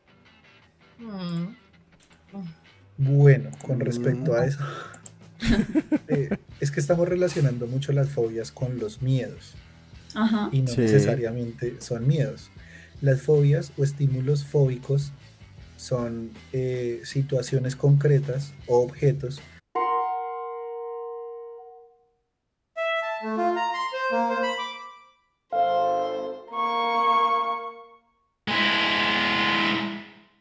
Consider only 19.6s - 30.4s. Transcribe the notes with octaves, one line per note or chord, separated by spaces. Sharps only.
A#4 F#5 C6
E5
A5
A3
F4
A#5
C6
C5
A#3
C5
B5
D6
G#1 A4 C5 F5
A#3 C#6
G#3 E4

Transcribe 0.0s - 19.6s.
Mm. Bueno, con respecto Mm. a eso, eh, es que estamos relacionando mucho las fobias con los miedos Ajá. y no Sí. necesariamente son miedos. Las fobias o estímulos fóbicos son eh, situaciones concretas o objetos